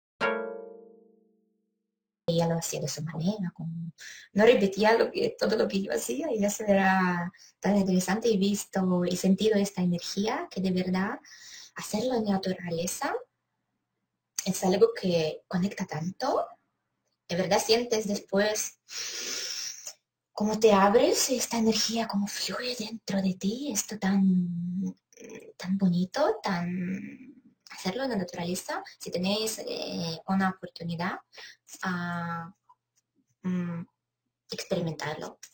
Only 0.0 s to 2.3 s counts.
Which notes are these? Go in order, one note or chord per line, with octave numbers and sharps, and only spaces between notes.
G3 A3 E4 F4 A#4 C#5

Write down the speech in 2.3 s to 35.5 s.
Ella lo hacía de su manera, no repetía lo que, todo lo que yo hacía y eso era tan interesante y visto y sentido esta energía que de verdad hacerlo en naturaleza es algo que conecta tanto de verdad sientes después cómo te abres esta energía, cómo fluye dentro de ti, esto tan, tan bonito, tan hacerlo de naturalista, si tenéis eh, una oportunidad a mm, experimentarlo,